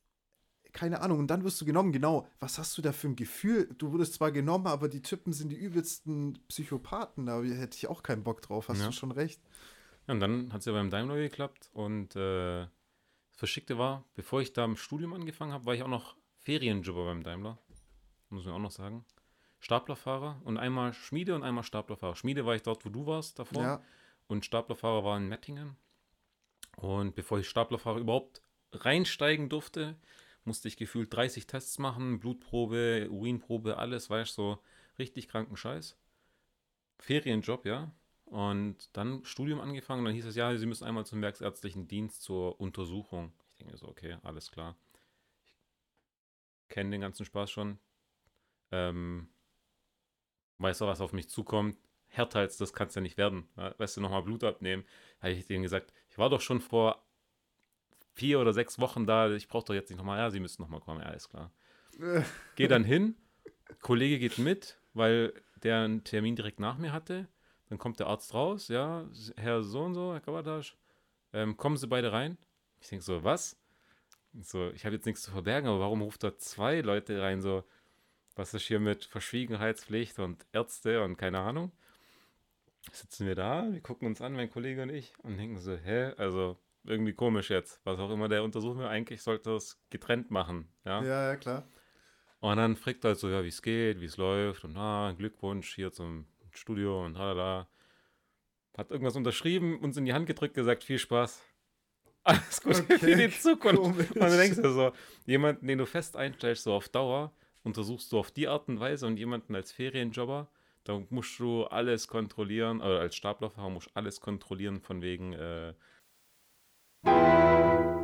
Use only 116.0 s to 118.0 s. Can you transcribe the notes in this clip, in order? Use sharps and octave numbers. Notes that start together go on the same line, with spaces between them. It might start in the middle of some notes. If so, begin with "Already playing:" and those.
E2 E4 F4 G#4 B4 G5